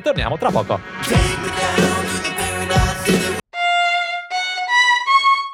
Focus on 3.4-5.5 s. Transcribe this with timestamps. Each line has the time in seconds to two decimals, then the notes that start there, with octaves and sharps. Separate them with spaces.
3.55 F5
4.31 F#5
4.70 B5
5.07 C#6